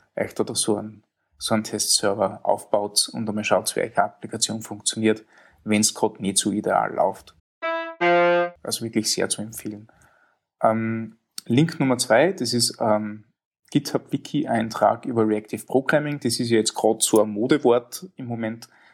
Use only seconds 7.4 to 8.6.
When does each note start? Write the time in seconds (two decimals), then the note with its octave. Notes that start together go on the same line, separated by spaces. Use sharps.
7.62 E4
8.02 F3